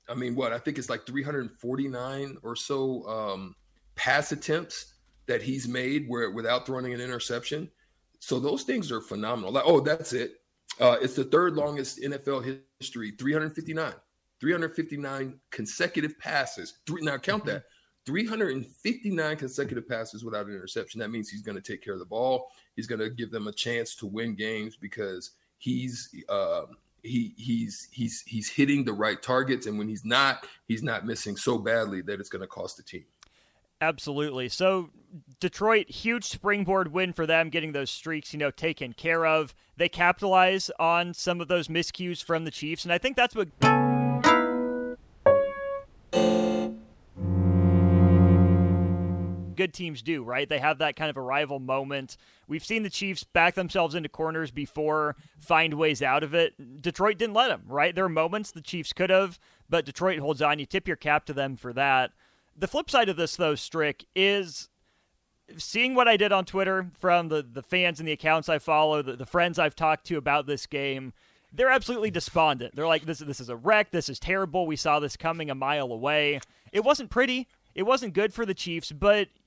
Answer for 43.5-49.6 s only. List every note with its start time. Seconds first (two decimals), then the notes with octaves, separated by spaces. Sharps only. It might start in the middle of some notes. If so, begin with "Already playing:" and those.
43.62 C#3 A3 B3 A4 G#5
44.24 D#4 E4 B4 F5
45.26 C#5
46.13 D2 A2 F3
47.19 F#2 F3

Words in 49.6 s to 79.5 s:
good teams do, right? They have that kind of arrival moment. We've seen the Chiefs back themselves into corners before, find ways out of it. Detroit didn't let them, right? There are moments the Chiefs could have, but Detroit holds on. You tip your cap to them for that. The flip side of this, though, Strick, is seeing what I did on Twitter from the, the fans and the accounts I follow, the, the friends I've talked to about this game, they're absolutely despondent. They're like, this, this is a wreck. This is terrible. We saw this coming a mile away. It wasn't pretty. It wasn't good for the Chiefs, but